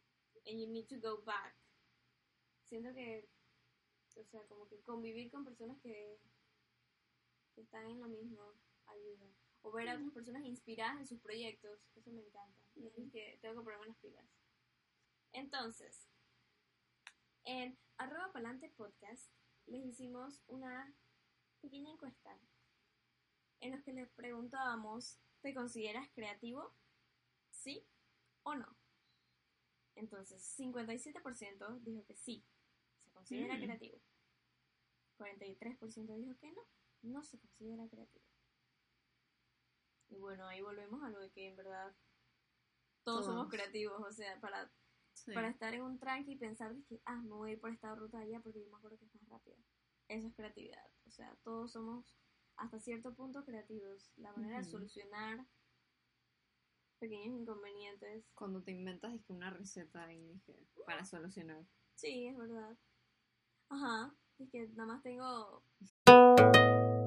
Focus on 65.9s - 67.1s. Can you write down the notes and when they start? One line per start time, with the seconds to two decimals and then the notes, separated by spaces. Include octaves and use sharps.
66.07 B3
66.37 A2
66.54 D#5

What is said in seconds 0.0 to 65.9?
And you need to go back. Siento que, o sea, como que convivir con personas que, que están en lo mismo ayuda. O ver a otras personas inspiradas en sus proyectos, eso me encanta. Es que tengo que ponerme las pilas. Entonces, en arroba palante podcast les hicimos una pequeña encuesta en los que les preguntábamos, ¿te consideras creativo? ¿Sí o no? Entonces, 57% dijo que sí, se considera Mm. creativo. 43% dijo que no, no se considera creativo. Y bueno, ahí volvemos a lo de que en verdad todos, Todos. somos creativos, o sea, para, Sí. para estar en un tranqui y pensar que, ah, me voy a ir por esta ruta allá porque yo me acuerdo que es más rápida. Eso es creatividad, o sea, todos somos hasta cierto punto creativos. La manera de solucionar pequeños inconvenientes Cuando te inventas es que una receta y dije, para solucionar. Sí, es verdad. Ajá, es que nada más tengo